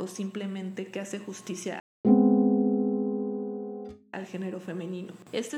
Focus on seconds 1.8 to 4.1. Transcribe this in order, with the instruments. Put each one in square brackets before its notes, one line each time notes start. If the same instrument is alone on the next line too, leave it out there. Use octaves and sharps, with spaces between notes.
[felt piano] G#3 B3 C4